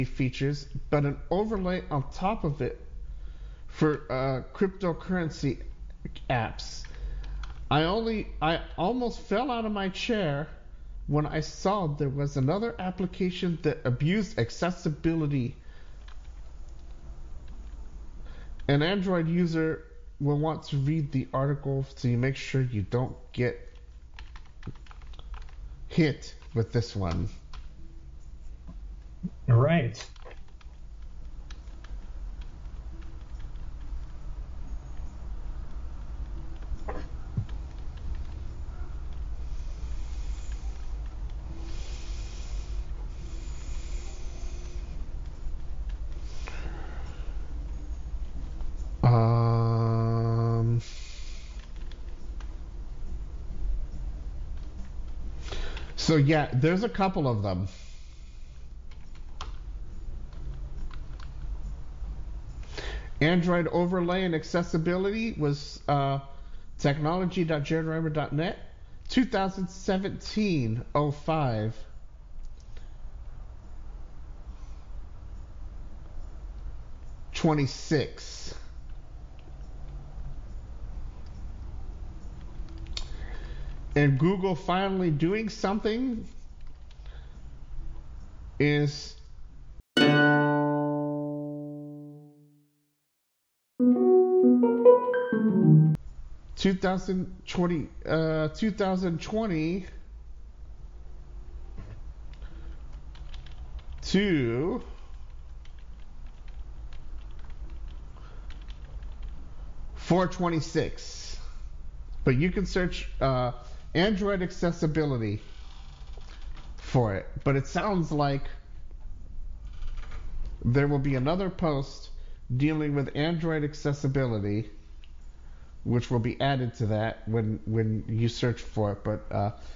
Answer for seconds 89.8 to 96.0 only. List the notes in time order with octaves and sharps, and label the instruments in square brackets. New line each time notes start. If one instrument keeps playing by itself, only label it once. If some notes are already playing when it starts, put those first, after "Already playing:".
[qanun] D3 F#5
[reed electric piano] B3
F#4
B3
A#4
B4
G6
A3
F#3
D#3